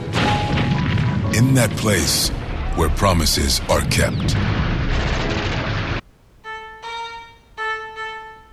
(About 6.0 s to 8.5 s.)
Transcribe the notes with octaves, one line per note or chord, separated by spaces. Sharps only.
A4
A#4
A4
A4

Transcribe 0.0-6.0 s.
In that place where promises are kept.